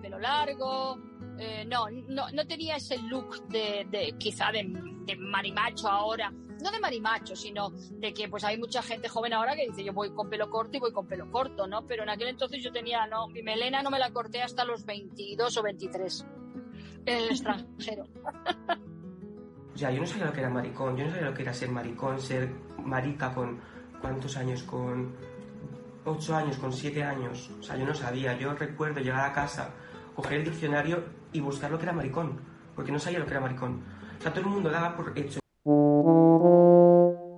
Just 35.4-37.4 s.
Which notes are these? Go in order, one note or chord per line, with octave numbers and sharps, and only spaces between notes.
D3
E3
F3